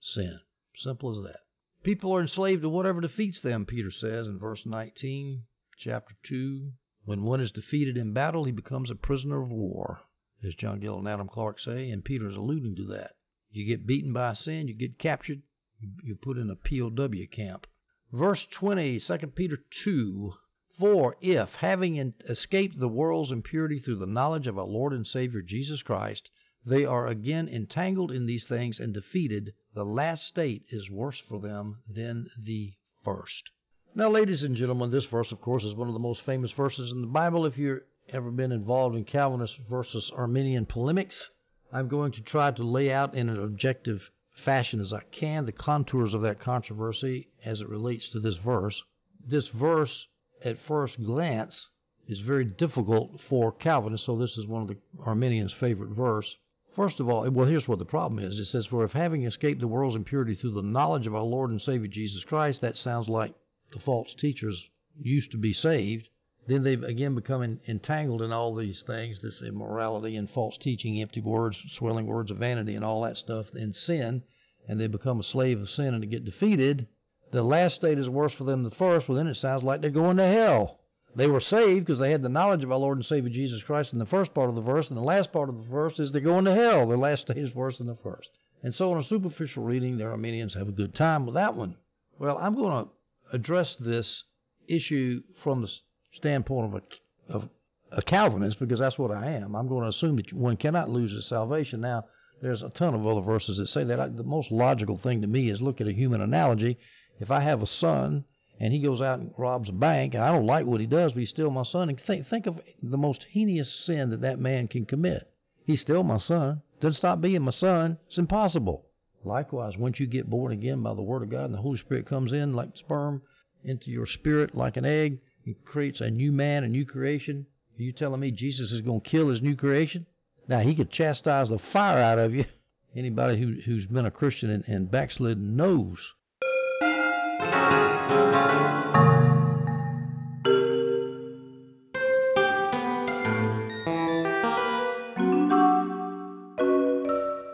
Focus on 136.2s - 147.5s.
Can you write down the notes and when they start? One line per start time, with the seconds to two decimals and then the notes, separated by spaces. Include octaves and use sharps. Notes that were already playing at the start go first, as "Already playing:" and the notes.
136.42 C5
136.81 D#4 F5
137.40 F3 A4 C5
137.52 C4 C#4 D#4 E4 F#4 A#4
137.71 F4 F#4 G#4 B4 A#5
138.08 C#3 F3 G3 C4 G#5
138.32 A3 C4 C#4 F4 F5
138.49 D3 F3 A3 B4
138.94 G#2 C3 D#3 G#3 A#3
139.67 A#3
140.45 C4 G4 A#4
141.94 C5
142.36 G4
142.72 B3
143.07 F5
143.25 A2
143.70 A#6
143.87 E3
144.08 A6
144.25 G4
144.43 A#3
144.57 B4
145.16 F#3 A#3 C4 F#4
145.32 D4
145.50 G4 F#5 C#6 D6 E6 G6
146.58 C#4 F#4 B4 D#5
147.05 D5 E6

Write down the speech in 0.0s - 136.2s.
Sin. Simple as that. People are enslaved to whatever defeats them, Peter says in verse 19, chapter 2. When one is defeated in battle, he becomes a prisoner of war, as John Gill and Adam Clarke say, and Peter is alluding to that. You get beaten by sin, you get captured, you're put in a POW camp. Verse 20, 2 Peter 2 For if, having escaped the world's impurity through the knowledge of our Lord and Savior Jesus Christ, they are again entangled in these things and defeated, the last state is worse for them than the first. Now, ladies and gentlemen, this verse, of course, is one of the most famous verses in the Bible. If you've ever been involved in Calvinist versus Arminian polemics, I'm going to try to lay out in an objective fashion as I can the contours of that controversy as it relates to this verse. This verse, at first glance, is very difficult for Calvinists, so this is one of the Arminians' favorite verse. First of all, well, here's what the problem is. It says, For if having escaped the world's impurity through the knowledge of our Lord and Savior Jesus Christ, that sounds like the false teachers used to be saved. Then they've again become entangled in all these things this immorality and false teaching, empty words, swelling words of vanity, and all that stuff, and sin and they become a slave of sin and get defeated, the last state is worse for them than the first, well, then it sounds like they're going to hell. They were saved because they had the knowledge of our Lord and Savior Jesus Christ in the first part of the verse, and the last part of the verse is they're going to hell. The last state is worse than the first. And so, in a superficial reading, the Arminians have a good time with that one. Well, I'm going to address this issue from the standpoint of a, of a Calvinist because that's what I am. I'm going to assume that one cannot lose his salvation. Now, there's a ton of other verses that say that. The most logical thing to me is look at a human analogy. If I have a son and he goes out and robs a bank, and I don't like what he does, but he's still my son, and think, think of the most heinous sin that that man can commit. He's still my son. Doesn't stop being my son. It's impossible. Likewise, once you get born again by the Word of God and the Holy Spirit comes in like sperm into your spirit like an egg, it creates a new man, a new creation. Are you telling me Jesus is going to kill his new creation? Now, he could chastise the fire out of you. Anybody who, who's been a Christian and, and backslidden knows